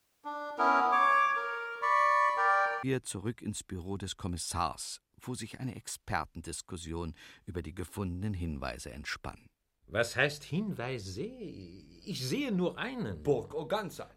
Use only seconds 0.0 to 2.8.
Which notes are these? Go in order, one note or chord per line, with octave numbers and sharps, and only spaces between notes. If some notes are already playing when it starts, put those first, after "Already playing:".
D4
B3 C#4 E4 A#4
C#5 D6
A#4
D5 B5 C#6
A#4 D5 G5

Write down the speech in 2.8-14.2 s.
wir zurück ins Büro des Kommissars, wo sich eine Expertendiskussion über die gefundenen Hinweise entspann. Was heißt Hinweise? Ich sehe nur einen. Burg Organza.